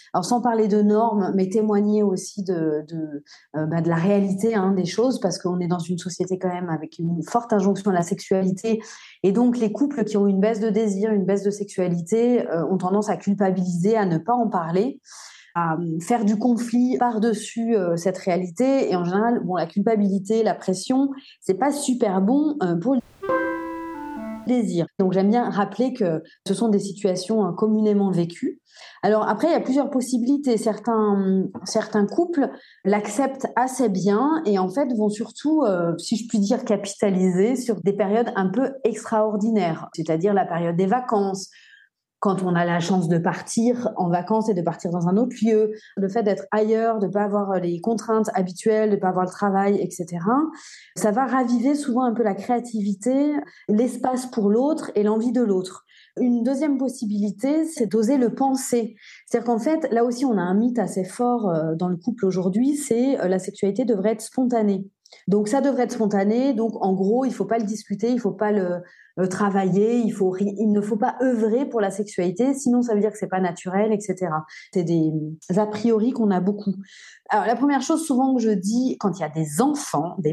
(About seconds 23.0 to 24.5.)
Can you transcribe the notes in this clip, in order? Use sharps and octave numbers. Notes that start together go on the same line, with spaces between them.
G4
E4 C5
D4
A3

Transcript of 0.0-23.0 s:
alors sans parler de normes, mais témoigner aussi de de, euh, bah, de la réalité hein, des choses, parce qu'on est dans une société quand même avec une forte injonction à la sexualité, et donc les couples qui ont une baisse de désir, une baisse de sexualité, ont tendance à culpabiliser, à ne pas en parler à faire du conflit par-dessus euh, cette réalité. Et en général, bon, la culpabilité, la pression, c'est pas super bon euh, pour le